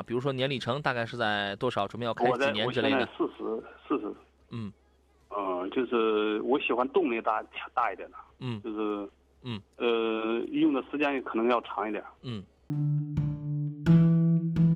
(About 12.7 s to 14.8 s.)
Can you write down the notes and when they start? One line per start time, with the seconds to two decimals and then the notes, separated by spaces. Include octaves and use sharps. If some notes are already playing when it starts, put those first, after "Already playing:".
Already playing: D3
13.17 D3
13.86 E3
14.56 E3